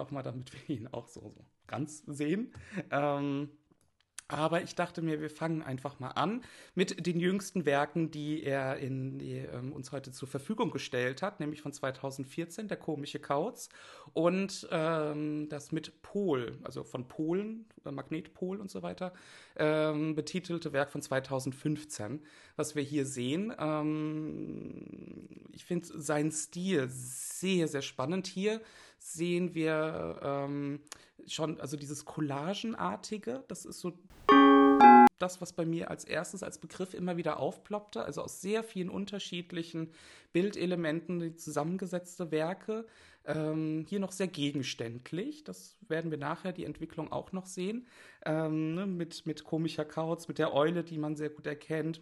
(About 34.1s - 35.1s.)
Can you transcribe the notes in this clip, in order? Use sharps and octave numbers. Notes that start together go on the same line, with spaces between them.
C#4 G#4 C#6
B3 F#4 G#5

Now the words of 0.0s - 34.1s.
nochmal, damit wir ihn auch so, so ganz sehen. Ähm, aber ich dachte mir, wir fangen einfach mal an mit den jüngsten Werken, die er in die, ähm, uns heute zur Verfügung gestellt hat, nämlich von 2014, der komische Kauz und ähm, das mit Pol, also von Polen, äh, Magnetpol und so weiter, ähm, betitelte Werk von 2015, was wir hier sehen. Ähm, ich finde seinen Stil sehr, sehr spannend. Hier sehen wir ähm, schon, also dieses Collagenartige, das ist so